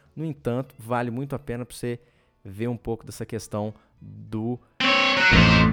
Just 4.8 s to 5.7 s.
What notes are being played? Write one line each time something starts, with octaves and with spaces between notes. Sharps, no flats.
C4 C#5
F#3 F#4
A1 F2 A2 D#4 C5